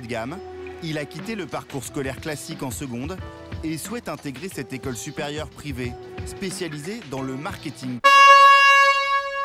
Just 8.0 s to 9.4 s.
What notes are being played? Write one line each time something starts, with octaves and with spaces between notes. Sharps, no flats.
C#5
C#5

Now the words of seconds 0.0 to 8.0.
de gamme, il a quitté le parcours scolaire classique en seconde et souhaite intégrer cette école supérieure privée, spécialisée dans le marketing